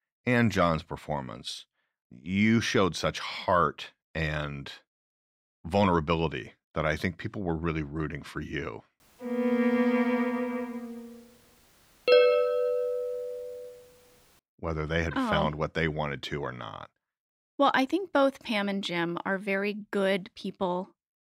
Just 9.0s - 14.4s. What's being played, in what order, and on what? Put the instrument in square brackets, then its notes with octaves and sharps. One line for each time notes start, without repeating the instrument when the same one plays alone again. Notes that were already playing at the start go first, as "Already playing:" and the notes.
[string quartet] A#3 B3
[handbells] B4 D5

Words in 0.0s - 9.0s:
and John's performance. You showed such heart and vulnerability that I think people were really rooting for you,